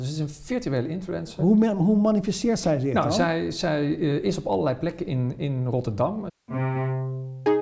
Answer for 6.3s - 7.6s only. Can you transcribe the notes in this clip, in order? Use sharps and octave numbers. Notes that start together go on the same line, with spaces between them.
C3
D#4 G#4